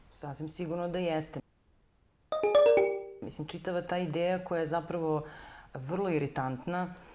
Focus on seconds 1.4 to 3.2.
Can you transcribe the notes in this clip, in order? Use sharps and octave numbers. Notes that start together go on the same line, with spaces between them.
D#5
G#4
D5
A#4
G4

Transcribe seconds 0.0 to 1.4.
Sasvim sigurno da jeste.